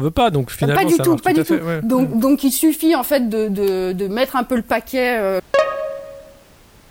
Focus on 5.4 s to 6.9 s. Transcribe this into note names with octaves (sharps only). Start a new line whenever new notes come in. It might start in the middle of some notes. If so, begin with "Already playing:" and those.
C#5 D#5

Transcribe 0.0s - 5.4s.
en veut pas, donc finalement pas du ça tout, marche pas tout du tout. ouais. Donc, donc il suffit en fait de, de, de mettre un peu le paquet euh,